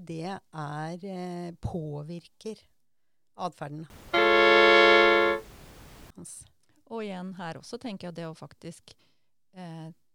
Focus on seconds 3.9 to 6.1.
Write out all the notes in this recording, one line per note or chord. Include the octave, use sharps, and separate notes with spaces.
G#3 F4 A4 C#5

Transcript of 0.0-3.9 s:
det er eh, påvirker atferden